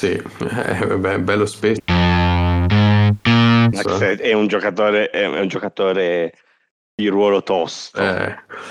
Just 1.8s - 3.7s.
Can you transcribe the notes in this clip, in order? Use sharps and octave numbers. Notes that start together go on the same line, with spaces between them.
F2
G#2
A#2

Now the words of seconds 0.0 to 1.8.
sì, eh, beh, bello spesso.